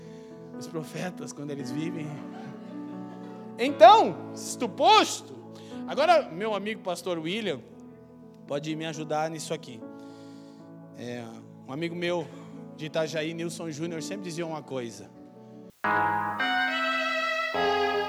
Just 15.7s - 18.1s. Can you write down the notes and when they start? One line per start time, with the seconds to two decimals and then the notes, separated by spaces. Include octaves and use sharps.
15.84 G#2 E3 G#3
16.40 C4 F#5
16.69 E5
17.54 F2 G#4